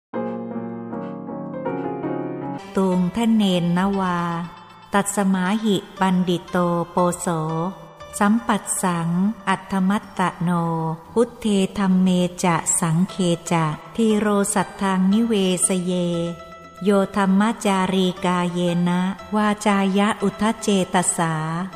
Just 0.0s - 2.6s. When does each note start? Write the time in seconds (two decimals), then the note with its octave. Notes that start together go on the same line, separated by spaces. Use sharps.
0.13 A#2 F#3 A#3 G#4 C5
0.51 A#2 F#3 A#3
0.90 D#3 F#3 A#3 C#4
1.27 D#3 F#3 A#3 C#4
1.54 C5
1.65 C#3 F3 C4 F#4 A#4
1.84 F4 G#4
2.03 C#3 F3 C4 D#4 F#4
2.41 C#3 F#3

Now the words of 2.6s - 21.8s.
ตุง ธเนนะ วาตัสมาหิปัณฑิโตโปโสสัมปัสสังอัตถมัตตโนพุทเธ ธัมเมจะสังเฆจะ ธีโรสัทธังนิเวสเยโยธัมมจารีกาเยนะวาจายะอุทะ เจตสา